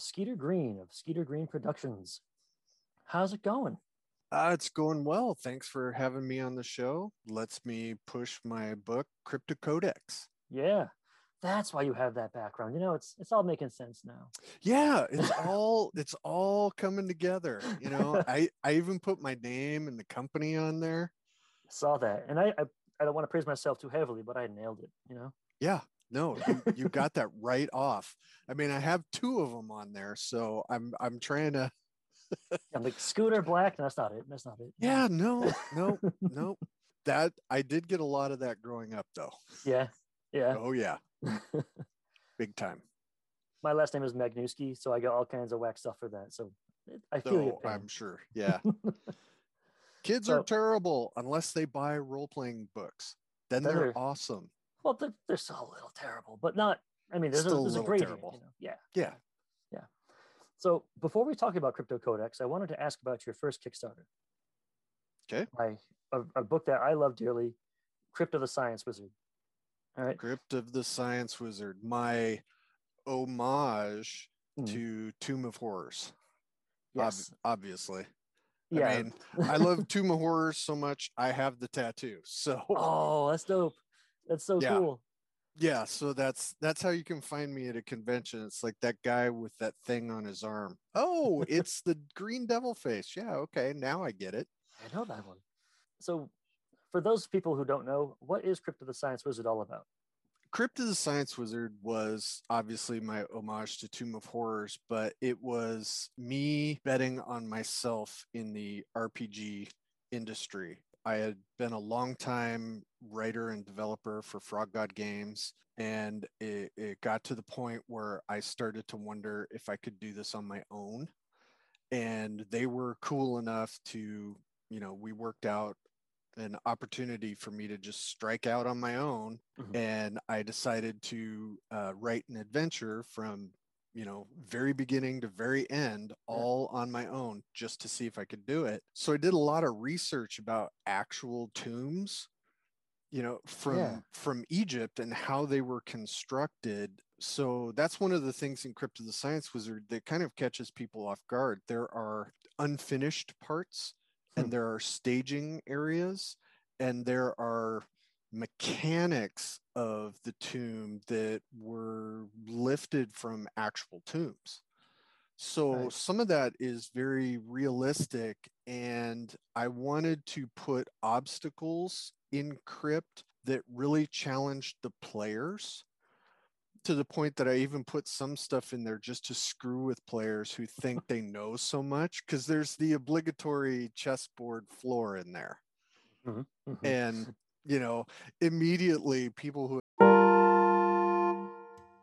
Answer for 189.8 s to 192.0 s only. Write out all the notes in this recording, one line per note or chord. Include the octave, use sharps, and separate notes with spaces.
G3 F4 A#4 A5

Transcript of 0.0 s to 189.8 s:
Skeeter Green of Skeeter Green Productions. How's it going? Uh, it's going well. Thanks for having me on the show. Lets me push my book, Cryptocodex. Yeah, that's why you have that background. You know, it's it's all making sense now. Yeah, it's all it's all coming together. You know, I I even put my name and the company on there. I Saw that, and I I, I don't want to praise myself too heavily, but I nailed it. You know, Yeah, no, you, you got that right off. I mean, I have two of them on there, so I'm I'm trying to. I'm like Scooter Black. That's not it. That's not it. Yeah, no, no, no. That I did get a lot of that growing up, though. yeah, yeah. Oh yeah, big time. My last name is Magnuski, so I get all kinds of whack stuff for that. So I feel oh, pain. I'm sure. Yeah. Kids So- are terrible unless they buy role playing books. Then they're they're- awesome. Well, they're, they're still a little terrible, but not. I mean, there's, a, Still a there's a little gradient. terrible. You know? Yeah. Yeah. So before we talk about Cryptocodex, I wanted to ask about your first Kickstarter. Okay. My a, a book that I love dearly, Crypt of the Science Wizard. All right. Crypt of the Science Wizard, my homage Hmm. to Tomb of Horrors. Ob- Yes. obviously. yeah. I mean, I love Tomb of Horrors so much. I have the tattoo. So oh, that's dope. That's so Yeah. cool. yeah, so that's that's how you can find me at a convention. It's like that guy with that thing on his arm. Oh, it's the green devil face. Yeah, okay, now I get it. I know that one. So for those people who don't know, what is Crypt of the Science Wizard all about? Crypt of the Science Wizard was obviously my homage to Tomb of Horrors, but it was me betting on myself in the RPG industry. I had been a long time writer and developer for Frog God Games, and it, it got to the point where I started to wonder if I could do this on my own. And they were cool enough to, you know, we worked out an opportunity for me to just strike out on my own Mhm. and I decided to uh, write an adventure from you know very beginning to very end all on my own just to see if I could do it. So I did a lot of research about actual tombs you know from Yeah. from Egypt and how they were constructed. So that's one of the things in Crypt of the Science Wizard that kind of catches people off guard. There are unfinished parts. And hmm. there are staging areas and there are mechanics of the tomb that were lifted from actual tombs. So Right. some of that is very realistic. And I wanted to put obstacles in Crypt that really challenged the players to the point that I even put some stuff in there just to screw with players who think they know so much. Because there's the obligatory chessboard floor in there Mhm. and you know immediately people who